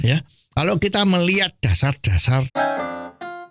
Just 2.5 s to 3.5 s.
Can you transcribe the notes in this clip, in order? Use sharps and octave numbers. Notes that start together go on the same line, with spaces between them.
C#4 D#4 E5 G5 G#5
F2 D4
F4